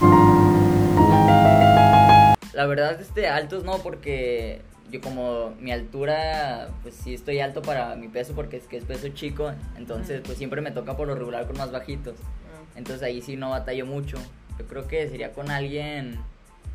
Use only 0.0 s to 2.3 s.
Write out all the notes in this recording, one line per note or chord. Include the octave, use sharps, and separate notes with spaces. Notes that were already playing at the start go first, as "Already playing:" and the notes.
Already playing: G#1 G2 F3 C6
A#5
G#1 G#2 E3 A#5
G5
F5
E5
F5
G#5
G#5
G#5